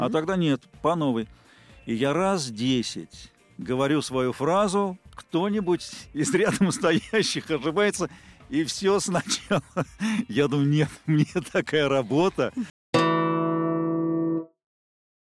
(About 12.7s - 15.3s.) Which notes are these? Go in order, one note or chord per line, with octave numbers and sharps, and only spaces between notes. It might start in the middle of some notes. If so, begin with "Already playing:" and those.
D2 E3